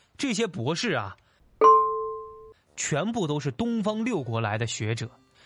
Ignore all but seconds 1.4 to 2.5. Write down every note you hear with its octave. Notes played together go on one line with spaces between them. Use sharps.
A4 C6